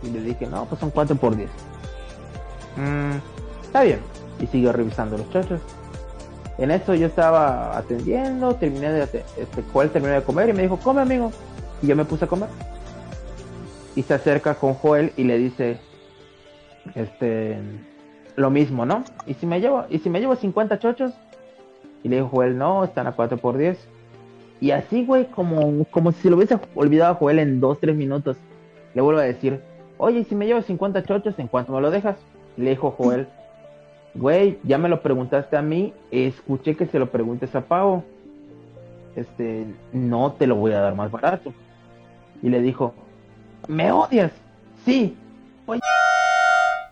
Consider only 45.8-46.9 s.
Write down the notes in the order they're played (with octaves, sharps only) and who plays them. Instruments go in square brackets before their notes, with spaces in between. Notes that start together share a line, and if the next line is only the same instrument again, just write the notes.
[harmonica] D#5 F5 F#5